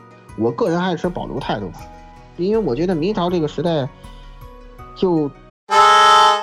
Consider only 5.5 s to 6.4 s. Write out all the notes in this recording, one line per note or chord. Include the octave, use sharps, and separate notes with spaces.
G#3 A4